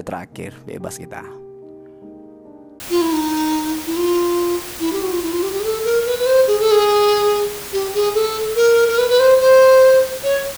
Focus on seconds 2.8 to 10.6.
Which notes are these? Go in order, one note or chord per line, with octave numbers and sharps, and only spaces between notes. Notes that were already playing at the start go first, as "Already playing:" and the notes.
F4
E4
D#4
E4
F4
E4
G4
F#4
F4
E4
F4
G4
G4
G#4
A4
A#4
B4
B4
C5
G#4
A4
G#4
G4
G#4
A4
A#4
A#4
B4
B4
C5
C5
C#5